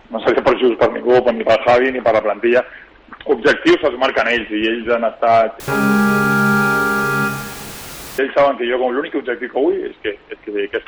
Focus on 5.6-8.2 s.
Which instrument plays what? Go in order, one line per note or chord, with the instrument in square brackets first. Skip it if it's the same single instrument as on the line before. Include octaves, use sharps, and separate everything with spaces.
[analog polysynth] C#3 G#3 [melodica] G4 A#4 G#5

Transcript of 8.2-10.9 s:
Ells saben que jo com l'únic objectiu que vull és que, és que, que, és